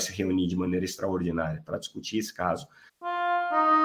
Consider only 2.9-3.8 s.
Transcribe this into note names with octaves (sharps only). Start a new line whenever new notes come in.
F4
D#4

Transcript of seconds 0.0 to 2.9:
se reunir de maneira extraordinária para discutir esse caso